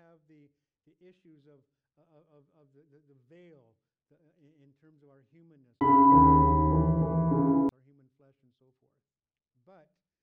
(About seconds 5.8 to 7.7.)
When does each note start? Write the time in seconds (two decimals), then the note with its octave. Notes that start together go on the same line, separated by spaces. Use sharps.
5.81 C#3 B5
6.12 D#2
6.41 D#2
6.71 E3
7.01 E3
7.31 C#3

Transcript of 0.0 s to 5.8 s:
have the, the issues of, of, of, the, the, the veil the, in terms of our humanness,